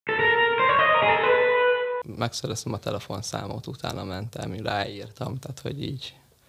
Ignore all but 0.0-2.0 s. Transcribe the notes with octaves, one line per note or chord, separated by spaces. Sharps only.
A4
A#4
C5
C#5
D#5
A#4
G#4
A4
B4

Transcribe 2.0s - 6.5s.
megszereztem a telefonszámot, utána mentem, ráírtam, tehát hogy így